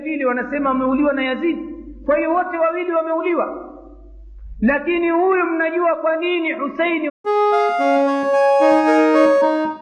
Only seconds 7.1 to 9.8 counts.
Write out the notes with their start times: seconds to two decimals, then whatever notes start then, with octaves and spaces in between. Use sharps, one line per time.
7.25 G#4
7.52 F5
7.79 C#4
8.07 C#5
8.33 G#5
8.61 D#4
8.87 A#4
9.14 C#5
9.41 D#4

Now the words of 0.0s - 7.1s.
vile wanasema ameuliwa na yazidi. Kwa hiyo wote wawili wameuliwa. Lakini huyu mnajua kwa nini huseini